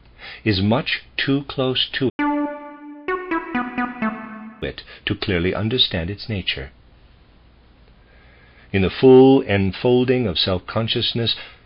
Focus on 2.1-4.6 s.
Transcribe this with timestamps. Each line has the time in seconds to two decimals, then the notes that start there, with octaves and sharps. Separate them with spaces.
2.19 D4
3.08 F#4
3.31 E4
3.55 B3
3.78 B3
4.02 A3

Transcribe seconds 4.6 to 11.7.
it to clearly understand its nature. In the full enfolding of self consciousness